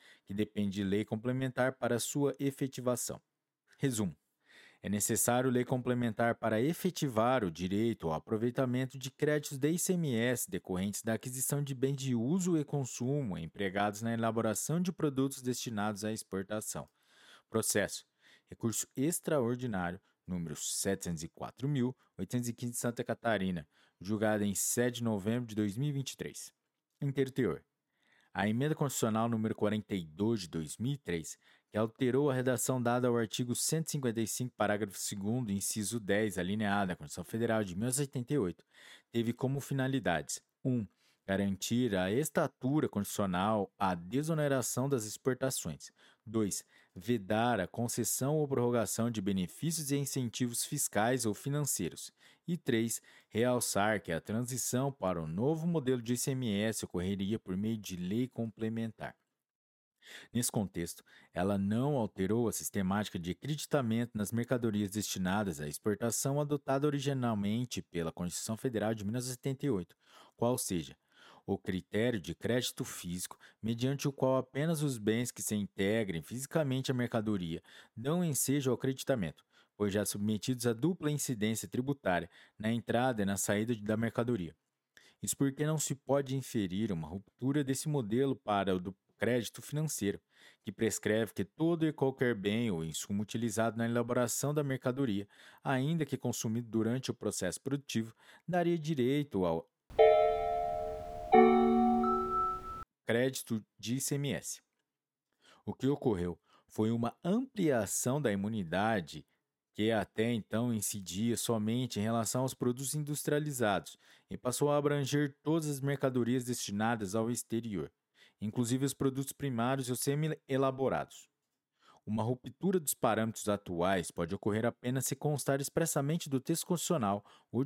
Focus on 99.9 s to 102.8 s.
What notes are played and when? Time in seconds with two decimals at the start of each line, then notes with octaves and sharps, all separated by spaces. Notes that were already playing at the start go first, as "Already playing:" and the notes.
99.99 A4 D#5 F5 G5
101.32 A#3 F#4 A4 F#5 G5
102.03 E6